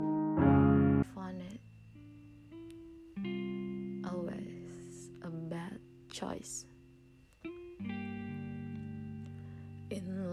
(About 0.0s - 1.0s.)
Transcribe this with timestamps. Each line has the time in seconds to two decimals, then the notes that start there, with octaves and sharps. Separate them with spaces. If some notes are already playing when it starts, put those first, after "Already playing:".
Already playing: D#3 G#3 D#4
0.37 F2 C#3 G#3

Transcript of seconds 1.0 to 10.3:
find it always a bad choice. In